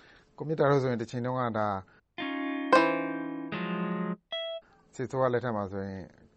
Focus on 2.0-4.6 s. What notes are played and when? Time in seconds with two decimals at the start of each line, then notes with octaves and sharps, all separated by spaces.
2.18 C#4 D#4 F4
2.72 E3 C5
3.52 F3 F#3 G#3
4.32 E5